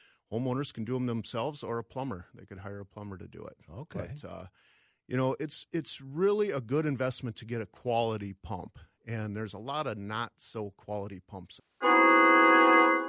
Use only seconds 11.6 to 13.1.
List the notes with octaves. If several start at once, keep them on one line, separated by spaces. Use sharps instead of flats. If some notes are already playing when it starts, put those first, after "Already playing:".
B3 C4 D#4 E4 F#4 G#4